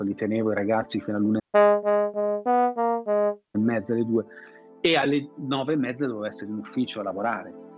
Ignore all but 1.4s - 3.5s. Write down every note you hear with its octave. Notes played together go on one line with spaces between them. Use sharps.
G#3
G#3
G#3
B3
A#3
G#3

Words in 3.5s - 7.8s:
e mezza, alle due, e alle nove e mezza dovevo essere in ufficio a lavorare